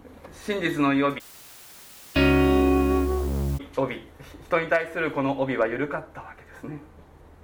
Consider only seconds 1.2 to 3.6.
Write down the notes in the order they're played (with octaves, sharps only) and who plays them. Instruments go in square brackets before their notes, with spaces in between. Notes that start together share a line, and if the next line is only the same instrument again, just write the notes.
[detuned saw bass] C#2 [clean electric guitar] C#4 D#4 [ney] F#4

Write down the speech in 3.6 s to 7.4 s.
帯人に対するこの帯は緩かったわけですね。